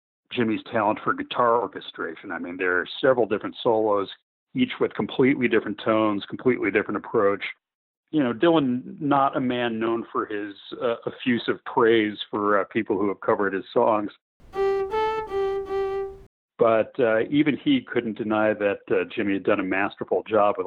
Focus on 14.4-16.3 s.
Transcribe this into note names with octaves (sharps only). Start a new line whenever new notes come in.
G4
A4
G4
G4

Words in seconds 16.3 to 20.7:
but uh, even he couldn't deny that uh, Jimi had done a masterful job with